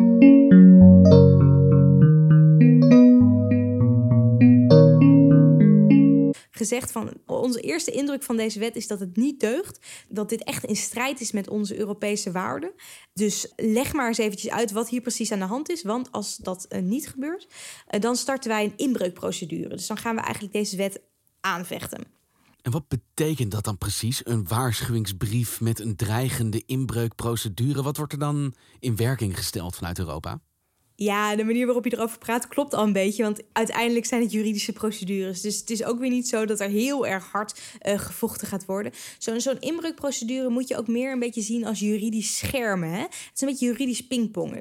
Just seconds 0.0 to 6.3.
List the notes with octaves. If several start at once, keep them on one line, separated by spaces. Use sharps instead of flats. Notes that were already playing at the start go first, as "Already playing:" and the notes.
Already playing: F#3 A#3 A#4 C#5
C#4
F#3
F#2
D#5
C#3 A#4 C#5
C#3
C#3
D#3
D#3
B3
C#5
B3 B4 D#5
G#2
B3
A#2
A#2
B3
D#3 A#4 C#5
C#4
D#3
G#3
C#4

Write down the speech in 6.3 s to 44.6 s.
Gezegd van onze eerste indruk van deze wet is dat het niet deugd. Dat dit echt in strijd is met onze Europese waarden. Dus leg maar eens eventjes uit wat hier precies aan de hand is. Want als dat uh, niet gebeurt, uh, dan starten wij een inbreukprocedure. Dus dan gaan we eigenlijk deze wet aanvechten. En wat betekent dat dan precies? Een waarschuwingsbrief met een dreigende inbreukprocedure? Wat wordt er dan in werking gesteld vanuit Europa? Ja, de manier waarop je erover praat klopt al een beetje. Want uiteindelijk zijn het juridische procedures. Dus het is ook weer niet zo dat er heel erg hard uh, gevochten gaat worden. Zo'n zo'n inbreukprocedure moet je ook meer een beetje zien als juridisch schermen. Hè? Het is een beetje juridisch pingpongen.